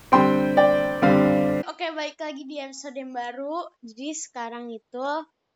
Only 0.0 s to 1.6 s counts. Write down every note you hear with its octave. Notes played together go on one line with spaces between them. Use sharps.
D3 G3 C4 G5 C6
D5 G5
D3 G3 C4 F5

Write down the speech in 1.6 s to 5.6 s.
oke baik lagi di episode yang baru. Jadi sekarang itu